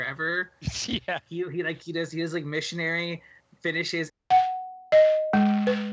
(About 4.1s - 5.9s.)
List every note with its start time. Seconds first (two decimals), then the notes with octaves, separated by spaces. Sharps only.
4.30 F#5
4.92 D#5
5.33 G#3
5.67 B4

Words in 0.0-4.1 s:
ever yeah. he he like he does he does like missionary finishes